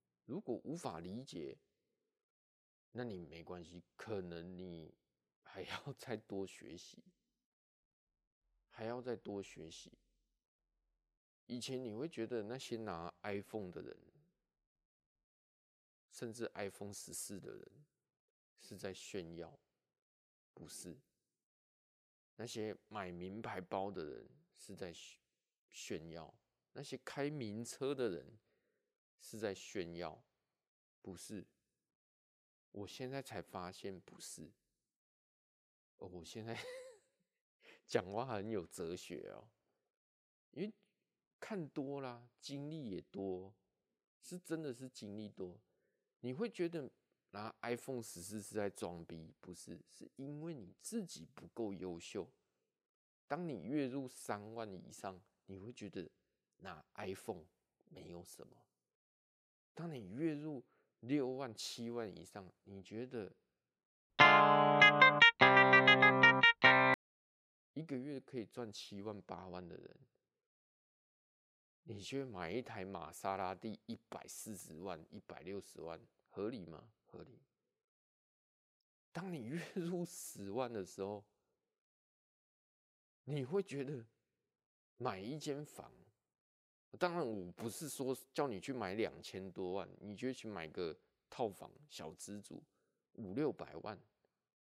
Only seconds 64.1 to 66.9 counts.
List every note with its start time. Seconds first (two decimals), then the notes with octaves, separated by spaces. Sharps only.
64.20 D3 G#3 F4
64.82 G#4
65.02 C5
65.22 A#4
65.41 C3 G3 G#4
65.57 G4
65.73 G4
65.88 G#4
66.02 G#4
66.23 A#4
66.43 A#4
66.64 C3 G3 A#4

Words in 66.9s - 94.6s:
一个月可以赚七万、八万的人。你去买一台玛莎拉蒂一百四十万、一百六十万，合理吗？合理。当你月入十万的时候，你会觉得买一间房，当然我不是说叫你去买两千多万，你就去买个套房，小资族五六百万，